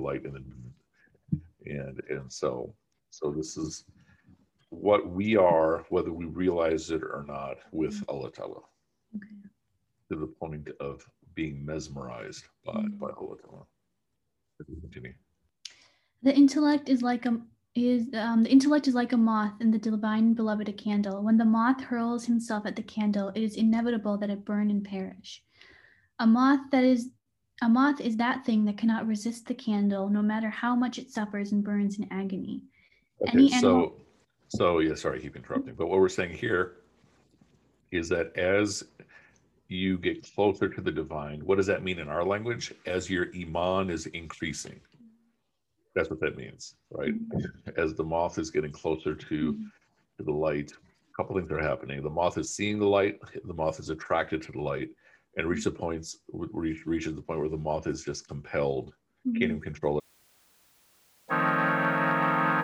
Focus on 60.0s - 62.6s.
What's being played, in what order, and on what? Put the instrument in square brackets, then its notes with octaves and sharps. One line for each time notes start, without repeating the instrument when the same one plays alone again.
[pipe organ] D#3 F3 A3 C4 D#4 C#5